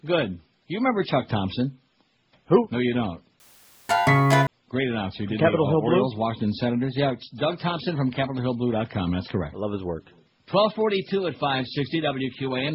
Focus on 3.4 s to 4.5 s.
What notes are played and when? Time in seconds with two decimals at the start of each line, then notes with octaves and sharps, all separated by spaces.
3.89 B4 F5 G5 A5
4.07 C#3 C#6 B6
4.30 E4 F4 B4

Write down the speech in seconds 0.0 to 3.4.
Good. You remember Chuck Thompson? Who? No, you don't.